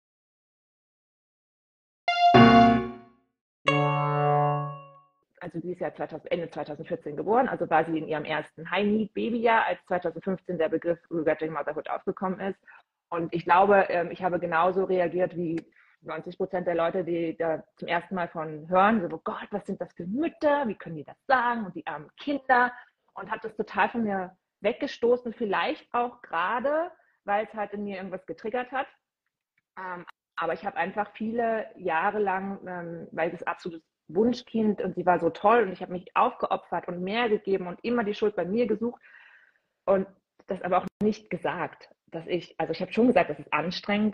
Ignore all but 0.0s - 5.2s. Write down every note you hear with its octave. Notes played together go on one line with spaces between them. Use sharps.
F5
C2 A#2 F#4 F5
D3 C#5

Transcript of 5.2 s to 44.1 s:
also sie ist ja 2000, Ende 2014 geboren, also war sie in ihrem ersten High-Need-Babyjahr, als 2015 der Begriff Regretting Motherhood aufgekommen ist. Und ich glaube, ähm, ich habe genauso reagiert wie 90 Prozent der Leute, die da zum ersten Mal von hören, so, oh Gott, was sind das für Mütter, wie können die das sagen und die armen Kinder und habe das total von mir weggestoßen, vielleicht auch gerade, weil es halt in mir irgendwas getriggert hat. Ähm, aber ich habe einfach viele Jahre lang, ähm, weil das absolutes Wunschkind und sie war so toll und ich habe mich aufgeopfert und mehr gegeben und immer die Schuld bei mir gesucht und das aber auch nicht gesagt, dass ich, also ich habe schon gesagt, dass es anstrengend